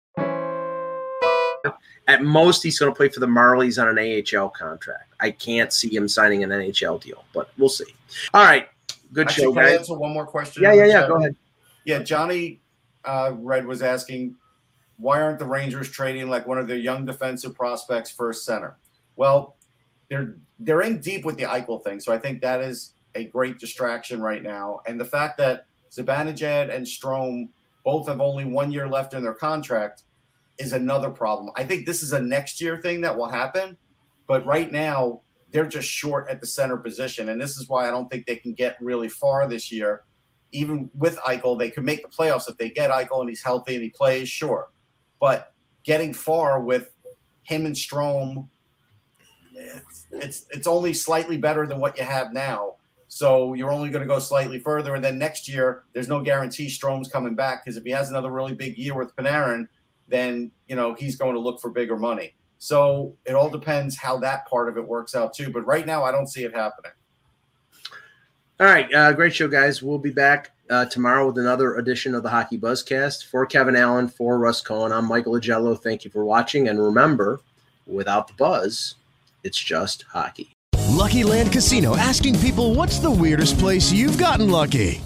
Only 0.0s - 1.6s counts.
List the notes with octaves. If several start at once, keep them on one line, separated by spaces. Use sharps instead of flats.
E3 C#4 E4 C5
B4 E5 C6 D6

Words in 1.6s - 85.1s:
No. At most, he's going to play for the Marlies on an AHL contract. I can't see him signing an NHL deal, but we'll see. All right, good Actually, show, can I guys. answer one more question? Yeah, yeah, yeah. Go ahead. Yeah, Johnny uh, Red was asking, why aren't the Rangers trading like one of their young defensive prospects for a center? Well, they're they're in deep with the Eichel thing, so I think that is a great distraction right now. And the fact that Zibanejad and Strome both have only one year left in their contract is another problem. I think this is a next year thing that will happen, but right now they're just short at the center position, and this is why I don't think they can get really far this year even with Eichel, they could make the playoffs if they get Eichel and he's healthy and he plays, sure. But getting far with him and Strome, it's it's, it's only slightly better than what you have now. So you're only going to go slightly further, and then next year there's no guarantee Strome's coming back because if he has another really big year with Panarin, then you know he's going to look for bigger money. So it all depends how that part of it works out too. But right now, I don't see it happening. All right, uh, great show, guys. We'll be back uh, tomorrow with another edition of the Hockey Buzzcast. For Kevin Allen, for Russ Cohen, I'm Michael Agello. Thank you for watching, and remember, without the buzz, it's just hockey. Lucky Land Casino asking people what's the weirdest place you've gotten lucky?